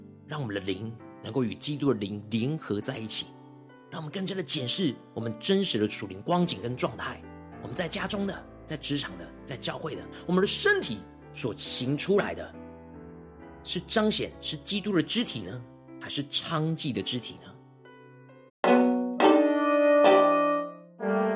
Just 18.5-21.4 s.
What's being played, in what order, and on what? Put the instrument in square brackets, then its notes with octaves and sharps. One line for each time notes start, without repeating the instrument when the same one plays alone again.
[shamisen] F#3 B3
[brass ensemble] D4 D5 D#5 [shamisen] D#4 G4 A4
[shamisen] F3 E4 G4
[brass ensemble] G3 A3 A#3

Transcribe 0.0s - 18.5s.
让我们的灵能够与基督的灵联合在一起，让我们更加的检视我们真实的属灵光景跟状态。我们在家中的，在职场的，在教会的，我们的身体所行出来的，是彰显是基督的肢体呢，还是娼妓的肢体呢？